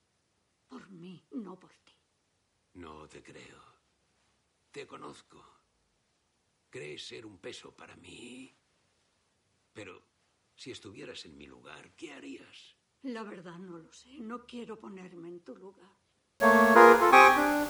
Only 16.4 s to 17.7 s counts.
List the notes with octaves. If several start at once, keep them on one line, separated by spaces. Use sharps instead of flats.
A3 A#3 C#5
A#3 F4 G#4 A#4 B4
F4 A4
C4 G4 G5 G#5 C#6 D#6
D4